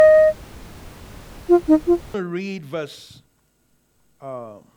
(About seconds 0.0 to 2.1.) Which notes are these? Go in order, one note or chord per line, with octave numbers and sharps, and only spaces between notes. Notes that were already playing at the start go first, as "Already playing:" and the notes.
Already playing: D#5
F4
D#4
F4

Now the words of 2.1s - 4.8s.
to read verse. Uh,